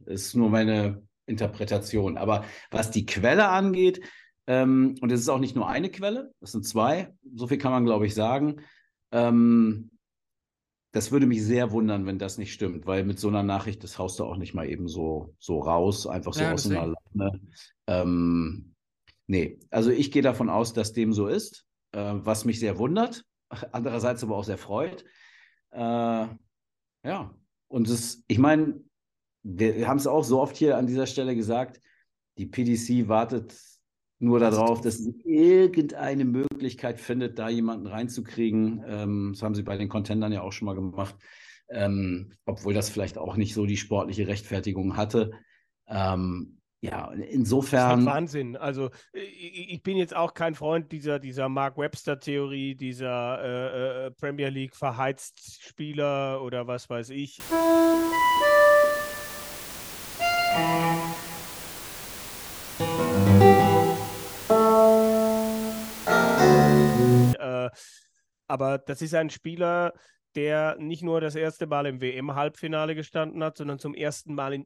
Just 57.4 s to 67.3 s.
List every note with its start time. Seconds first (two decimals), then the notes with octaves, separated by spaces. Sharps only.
57.51 E4
58.12 B5
58.41 D5
60.20 F5
60.54 E3
62.80 E3
62.98 E2
63.14 G2
63.26 G2
63.41 G4
63.59 E3
64.50 A3
66.07 F2 C3 A#3
66.38 D2 B3 F#4 C5
66.93 B2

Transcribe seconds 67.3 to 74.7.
Äh, aber das ist ein Spieler, der nicht nur das erste Mal im WM-Halbfinale gestanden hat, sondern zum ersten Mal in